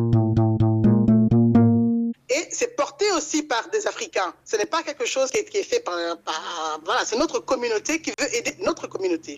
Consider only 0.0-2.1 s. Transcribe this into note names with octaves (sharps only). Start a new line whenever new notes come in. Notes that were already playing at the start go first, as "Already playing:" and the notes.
Already playing: A#2
A2
A2
A2
A#2 G#3
A#2 A3
A#2 A#3
A2 A#3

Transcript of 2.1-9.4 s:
Et c'est porté aussi par des Africains. Ce n'est pas quelque chose qui est, qui est fait par, par- Voilà, c'est notre communauté qui veut aider notre communauté.